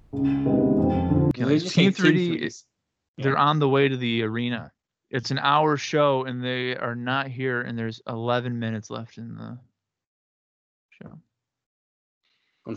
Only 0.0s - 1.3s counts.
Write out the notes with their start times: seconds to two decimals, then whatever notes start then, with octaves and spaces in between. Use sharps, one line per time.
0.13 C#2
0.45 C3 D#3 G#3 B3
0.78 F2
1.10 D3 F3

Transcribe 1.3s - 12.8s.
Kelly. Team say Team 3D, Threes? they're on the way to the arena. It's an hour show and they are not here and there's 11 minutes left in the show. Going